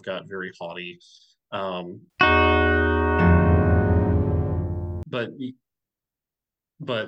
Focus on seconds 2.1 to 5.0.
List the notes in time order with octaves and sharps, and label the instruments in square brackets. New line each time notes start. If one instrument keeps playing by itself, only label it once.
[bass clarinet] E2 [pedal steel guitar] D#4 F#4
[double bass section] G#1 D3 F#3 [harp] F2 A3 E7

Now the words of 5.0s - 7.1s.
but but